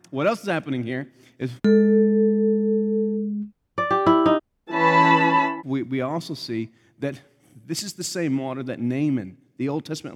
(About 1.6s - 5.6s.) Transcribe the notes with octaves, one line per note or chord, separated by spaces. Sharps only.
G#3 A4
D5
G4
E4
D#4
E3 C#4 A5 B5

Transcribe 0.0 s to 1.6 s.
what else is happening here is